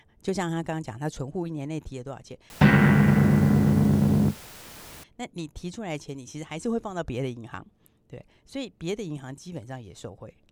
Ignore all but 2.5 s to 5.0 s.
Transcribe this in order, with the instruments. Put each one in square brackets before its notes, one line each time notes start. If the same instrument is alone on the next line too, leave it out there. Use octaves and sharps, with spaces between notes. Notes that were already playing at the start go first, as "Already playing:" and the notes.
[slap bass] G1 C#2 F#2 A#2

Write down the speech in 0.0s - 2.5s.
就像他刚刚讲，他存户一年内提了多少钱？